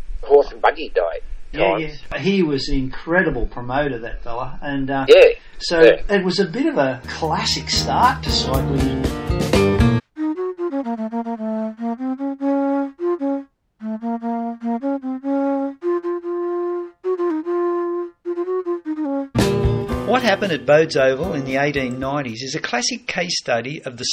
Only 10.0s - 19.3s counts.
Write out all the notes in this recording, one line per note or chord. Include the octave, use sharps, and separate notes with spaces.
D#4
F#4
F4
C#4
A#3
A3
A#3
A#3
A3
A#3
C4
C#4
C#4
F4
C#4
A3
A#3
A#3
A#3
C#4
C4
C#4
F4
F4
F4
F#4
F4
D#4
F4
F4
F4
F#4
F4
D#4
D#4
C#4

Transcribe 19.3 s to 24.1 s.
What happened at Bode's Oval in the 1890s is a classic case study of the